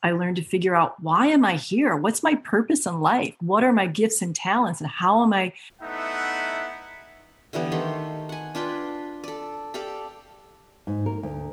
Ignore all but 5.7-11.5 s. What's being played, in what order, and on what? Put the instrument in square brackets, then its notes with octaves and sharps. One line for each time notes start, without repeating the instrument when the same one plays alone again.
[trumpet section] A3 B3 D#4 E4 E5 F#5
[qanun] D3 E3 G3 B3
D#3 A3 G4 C6
F#5 G#5
D4 F4 B4 G5
A4 D5
G4 A4 D5 F5
[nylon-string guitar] G#2
A#4
D2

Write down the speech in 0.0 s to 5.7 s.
I learned to figure out why am I here? What's my purpose in life? What are my gifts and talents and how am I